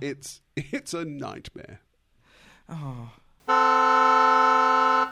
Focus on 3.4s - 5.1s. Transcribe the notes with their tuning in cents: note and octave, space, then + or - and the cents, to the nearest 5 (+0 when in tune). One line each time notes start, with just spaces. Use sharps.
C4 -10 A4 +10 F#5 +5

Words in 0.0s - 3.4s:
It's it's a nightmare. Oh.